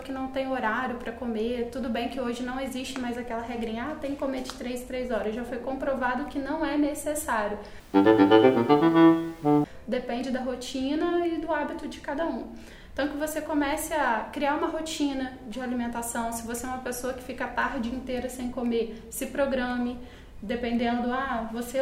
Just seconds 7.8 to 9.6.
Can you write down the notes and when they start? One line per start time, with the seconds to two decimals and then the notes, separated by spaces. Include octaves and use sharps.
7.94 G2
8.05 A2
8.18 G2
8.31 A2
8.43 C3
8.56 A#2
8.69 D3
8.82 E3
8.94 E3
9.44 D3